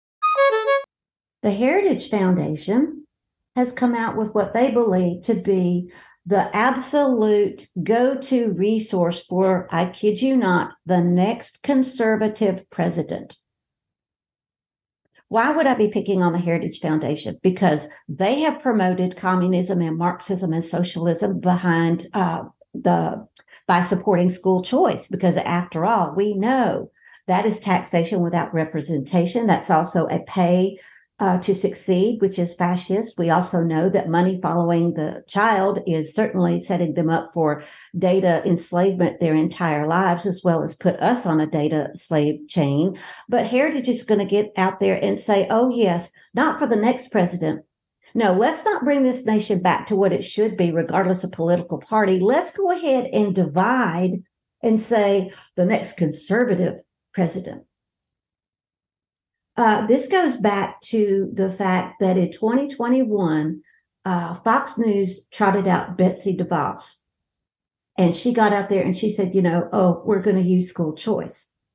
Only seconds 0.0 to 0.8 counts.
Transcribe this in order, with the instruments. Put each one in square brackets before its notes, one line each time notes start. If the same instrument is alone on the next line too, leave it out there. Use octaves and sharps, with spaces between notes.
[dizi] D#6
C#5
A4
C#5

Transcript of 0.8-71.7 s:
the Heritage Foundation has come out with what they believe to be the absolute go to resource for, I kid you not, the next conservative president. Why would I be picking on the Heritage Foundation? Because they have promoted communism and Marxism and socialism behind uh, the by supporting school choice. Because after all, we know that is taxation without representation. That's also a pay uh, to succeed, which is fascist. We also know that money following the child is certainly setting them up for data enslavement their entire lives, as well as put us on a data slave chain. But Heritage is going to get out there and say, oh, yes, not for the next president. No, let's not bring this nation back to what it should be, regardless of political party. Let's go ahead and divide and say the next conservative president. Uh, this goes back to the fact that in 2021, uh, Fox News trotted out Betsy DeVos. And she got out there and she said, you know, oh, we're going to use school choice